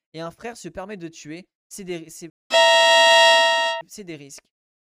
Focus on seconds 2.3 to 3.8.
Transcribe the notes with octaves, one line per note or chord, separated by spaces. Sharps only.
E5 A#5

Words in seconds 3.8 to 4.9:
des risques.